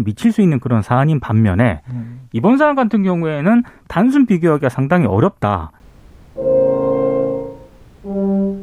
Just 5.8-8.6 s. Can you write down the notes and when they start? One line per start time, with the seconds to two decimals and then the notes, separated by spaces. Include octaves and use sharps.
6.37 E2 A2 C#3 A#4 C5
8.05 G3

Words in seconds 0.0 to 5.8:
미칠 수 있는 그런 사안인 반면에 음. 이번 사안 같은 경우에는 단순 비교하기가 상당히 어렵다.